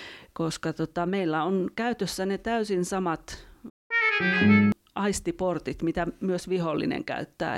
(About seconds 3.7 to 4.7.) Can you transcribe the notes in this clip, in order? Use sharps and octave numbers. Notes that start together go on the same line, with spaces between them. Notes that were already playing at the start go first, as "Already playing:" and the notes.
A#4
A4
G#4
F#3 G4
G#4
G#2
A4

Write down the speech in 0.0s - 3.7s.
koska tota, meillä on käytössä ne täysin samat